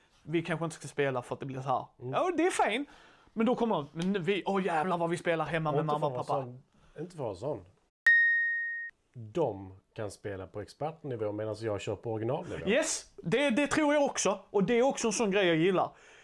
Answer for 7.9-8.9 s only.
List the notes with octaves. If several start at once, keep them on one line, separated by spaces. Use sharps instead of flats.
A#6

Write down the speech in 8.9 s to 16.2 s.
De kan spela på expertnivå medan jag kör på originalnivå. Yes, det, det tror jag också. Och det är också en sån grej jag gillar.